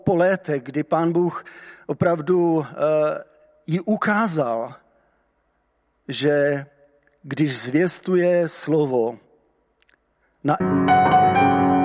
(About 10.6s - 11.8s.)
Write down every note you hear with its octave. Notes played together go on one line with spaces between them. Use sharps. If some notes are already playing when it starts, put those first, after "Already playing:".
Already playing: G#1 F#2 F#3
C#3
F#2 F#5
G#1
F#5
F#3
G5
C#3
F#2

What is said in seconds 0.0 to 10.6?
po létech, kdy pán Bůh opravdu uh, ji ukázal, že když zvěstuje slovo na